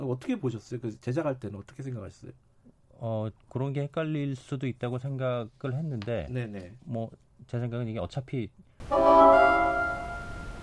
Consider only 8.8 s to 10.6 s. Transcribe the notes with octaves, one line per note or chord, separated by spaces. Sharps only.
C#4 E4 G4 D5
D5
E5
F5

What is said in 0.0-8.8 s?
어떻게 보셨어요? 그 제작할 때는 어떻게 생각하셨어요? 어 그런 게 헷갈릴 수도 있다고 생각을 했는데 네네. 뭐 제 생각은 이게 어차피